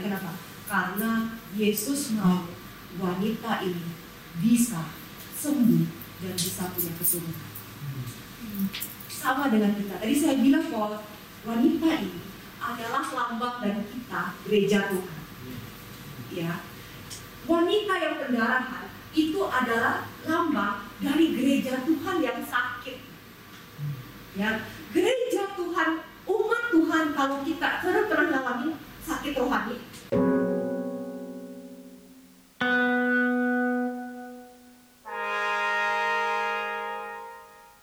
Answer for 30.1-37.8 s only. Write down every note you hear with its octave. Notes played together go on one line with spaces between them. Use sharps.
F#3 B3 C4 G#4 B4 C#5
B3
G#3 A#4 C5 G#5 A#5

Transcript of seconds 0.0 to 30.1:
Kenapa? Karena Yesus mau wanita ini bisa sembuh dan bisa punya keturunan. Sama dengan kita. Tadi saya bilang bahwa wanita ini adalah lambang dari kita gereja Tuhan. Ya, wanita yang pendarahan itu adalah lambang dari gereja Tuhan yang sakit. Ya, gereja Tuhan, umat Tuhan kalau kita saudara pernah mengalami sakit rohani